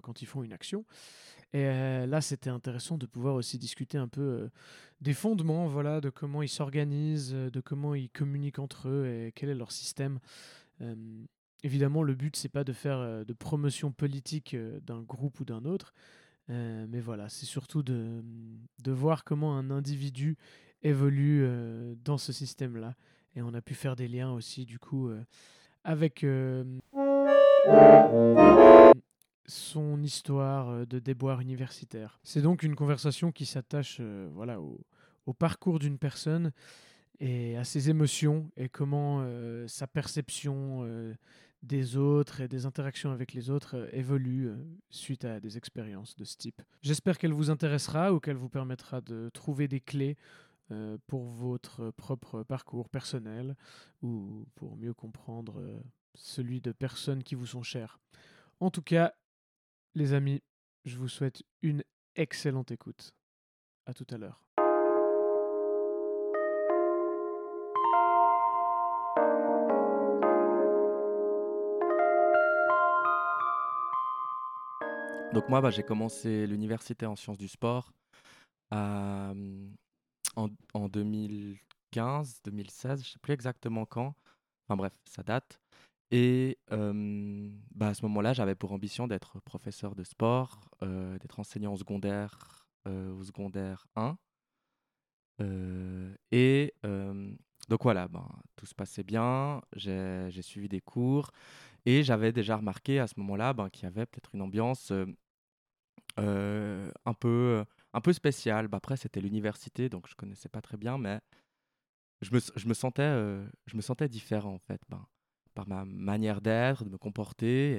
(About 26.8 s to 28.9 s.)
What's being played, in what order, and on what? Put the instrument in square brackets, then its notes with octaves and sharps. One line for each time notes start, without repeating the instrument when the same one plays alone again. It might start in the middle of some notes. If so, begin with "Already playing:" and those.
[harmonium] C#4
C#5 D5
D3 D#3 G#3 A3 G4
A#2
D2 D3 G3 D#4 F4 D#5
B3 E4 F4 G#4 A4 C#5